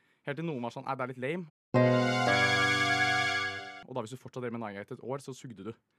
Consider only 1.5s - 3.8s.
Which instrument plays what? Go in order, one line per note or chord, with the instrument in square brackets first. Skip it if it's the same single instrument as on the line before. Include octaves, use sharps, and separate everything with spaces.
[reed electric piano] B2 [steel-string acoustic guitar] G#3 C5 [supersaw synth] F5 F#5
[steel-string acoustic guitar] G2 [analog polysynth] D6 G#6 C#7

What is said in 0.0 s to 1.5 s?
Helt til noen var sånn det er litt lame.